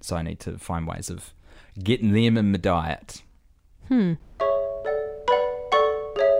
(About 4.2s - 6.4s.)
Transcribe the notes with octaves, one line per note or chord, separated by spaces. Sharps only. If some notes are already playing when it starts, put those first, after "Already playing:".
G#4 C#5 E5 C#6
A4 D5 F#5
B4 D5 F#5 B5
A4 D5 F#5 C#6
G#4 C#5 E5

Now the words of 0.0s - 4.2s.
So I need to find ways of getting them in my diet.